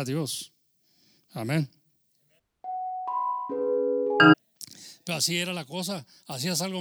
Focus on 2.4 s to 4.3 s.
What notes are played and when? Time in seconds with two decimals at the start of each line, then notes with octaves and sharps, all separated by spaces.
2.64 F#5
3.08 B5 C6
3.49 C#4 G#4 B4
4.06 G#4 G#5
4.20 C#3 E3 D#4 F#5 B5 F#6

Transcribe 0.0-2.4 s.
Dios. Amén.